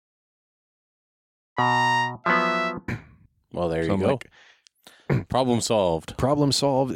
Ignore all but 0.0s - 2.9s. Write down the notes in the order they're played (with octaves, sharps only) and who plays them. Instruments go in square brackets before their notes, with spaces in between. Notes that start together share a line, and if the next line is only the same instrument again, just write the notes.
[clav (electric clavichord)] B2 [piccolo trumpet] A#5
[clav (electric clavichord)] F3 F#3 B3 [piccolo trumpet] E5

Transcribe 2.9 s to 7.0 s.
Well, there So you I'm go. like, Problem solved. problem solved.